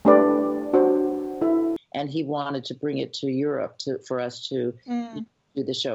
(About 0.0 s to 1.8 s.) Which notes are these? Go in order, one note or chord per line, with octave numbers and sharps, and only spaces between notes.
A3 D4 G4 B4 D5
D4 F#4 C5
E4 A4 E5